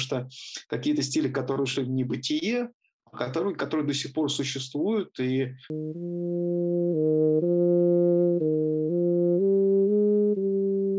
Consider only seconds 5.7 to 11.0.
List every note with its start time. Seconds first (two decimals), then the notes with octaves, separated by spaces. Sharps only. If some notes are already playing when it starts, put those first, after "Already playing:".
Already playing: D#3
5.95 F3
6.94 D#3
7.42 F3
8.40 D#3
8.90 F3
9.39 G3
9.88 G#3
10.37 G3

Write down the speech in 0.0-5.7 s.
что какие-то стили, которые ушли в небытие, которые, которые до сих пор существуют, и